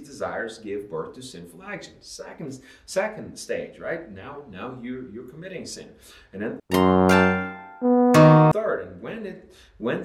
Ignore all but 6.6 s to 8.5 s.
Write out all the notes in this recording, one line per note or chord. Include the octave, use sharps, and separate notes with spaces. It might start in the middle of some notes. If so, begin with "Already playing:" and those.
F#2 A#5 C6
F5 G5 A5
B3
D#3 A#3 F#4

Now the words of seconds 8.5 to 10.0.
third, and when it when